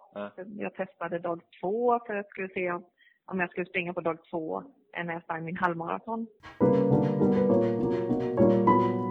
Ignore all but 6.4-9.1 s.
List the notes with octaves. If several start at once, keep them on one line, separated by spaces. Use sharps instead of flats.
C#3 G3 A#3 B4
D3 G3 A#3
B2 G3 B3 A#4
B4
A#2 A#3 C#5
A#2 F#3 A#3
B2 A#3
A#2 G3 A#3 C#5
A#2 F#3 B3 B5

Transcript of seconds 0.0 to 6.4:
Ja. Jag testade dag två för att skulle se om, om jag skulle springa på dag två när jag sprang min halvmaraton.